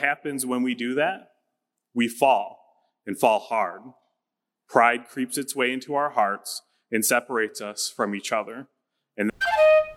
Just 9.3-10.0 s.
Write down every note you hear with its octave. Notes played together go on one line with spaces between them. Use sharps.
G6
F5
A5
D#5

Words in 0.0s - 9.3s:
happens when we do that? We fall and fall hard. Pride creeps its way into our hearts and separates us from each other, and